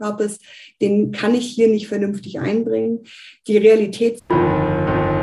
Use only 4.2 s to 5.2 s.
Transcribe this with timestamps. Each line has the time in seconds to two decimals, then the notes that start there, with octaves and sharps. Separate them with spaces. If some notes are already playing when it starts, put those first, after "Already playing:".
4.30 G1 F2 D#3 F4
4.87 G1 F2 D#3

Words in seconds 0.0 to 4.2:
Purpose, den kann ich hier nicht vernünftig einbringen. Die Realität